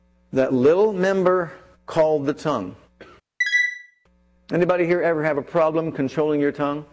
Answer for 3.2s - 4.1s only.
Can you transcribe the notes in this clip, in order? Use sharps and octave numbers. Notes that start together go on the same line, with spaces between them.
B6
G#6
B6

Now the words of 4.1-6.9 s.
Anybody here ever have a problem controlling your tongue?